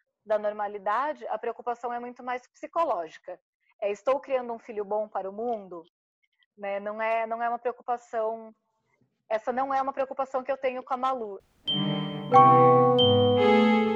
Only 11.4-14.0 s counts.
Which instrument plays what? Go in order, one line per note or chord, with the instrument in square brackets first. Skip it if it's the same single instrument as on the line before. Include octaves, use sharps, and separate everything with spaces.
[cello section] D3 D#3 G3 [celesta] G7
[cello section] C3 E3 [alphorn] B3 [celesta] B4 G5 C#6
[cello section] G#2 [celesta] G7
[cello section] A3 G#4 A4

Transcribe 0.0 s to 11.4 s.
da normalidade, a preocupação é muito mais psicológica. É, estou criando um filho bom para o mundo? Né? Não, é, não é uma preocupação... Essa não é uma preocupação que eu tenho com a Malu.